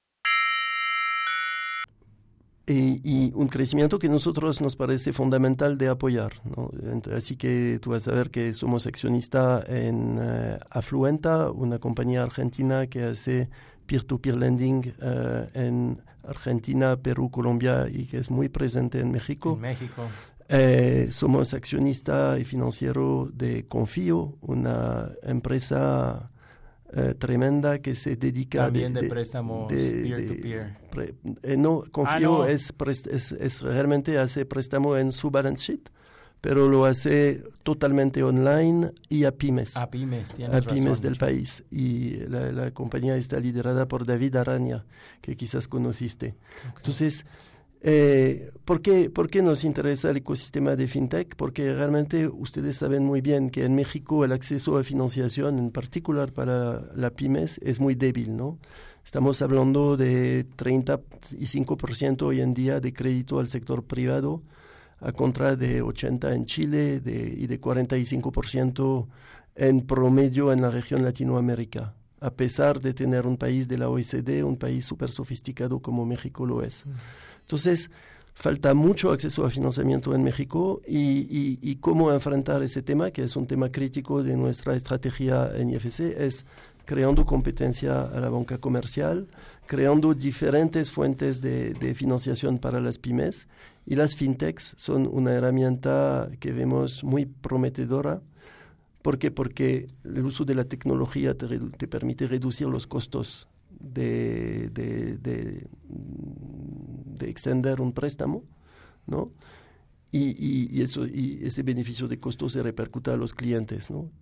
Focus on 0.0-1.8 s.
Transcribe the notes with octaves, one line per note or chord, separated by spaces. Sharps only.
E6 G#6 A#6 C7 D7 F7
F#6 C#7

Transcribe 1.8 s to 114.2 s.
Y, y, un crecimiento que nosotros nos parece fundamental de apoyar. ¿no? Así que tú vas a ver que somos accionistas en uh, Afluenta, una compañía argentina que hace peer-to-peer -peer lending uh, en Argentina, Perú, Colombia y que es muy presente en México. En México. Eh, somos accionista y financiero de Confío, una empresa Uh, tremenda que se dedica también de, de, de préstamos peer to peer pre, eh, no confío ah, no. Es, es, es, realmente hace préstamo en su balance sheet pero lo hace totalmente online y a pymes. A pymes, a pymes razón, del país. Y la, la, compañía está liderada por David Araña que quizás conociste. Okay. entonces eh, ¿por, qué, ¿Por qué nos interesa el ecosistema de fintech? Porque realmente ustedes saben muy bien que en México el acceso a financiación, en particular para la pymes, es muy débil, ¿no? Estamos hablando de 35% hoy en día de crédito al sector privado, a contra de 80 en Chile de, y de 45% en promedio en la región Latinoamérica a pesar de tener un país de la OECD, un país súper sofisticado como México lo es. Entonces, falta mucho acceso a financiamiento en México y, y, y, cómo enfrentar ese tema, que es un tema crítico de nuestra estrategia en IFC, es creando competencia a la banca comercial, creando diferentes fuentes de, de financiación para las pymes y las fintechs son una herramienta que vemos muy prometedora. ¿Por qué? Porque el uso de la tecnología te, te permite reducir los costos de, de, de, de extender un préstamo, ¿no? Y, y, y, eso, y ese beneficio de costo se repercuta a los clientes, ¿no?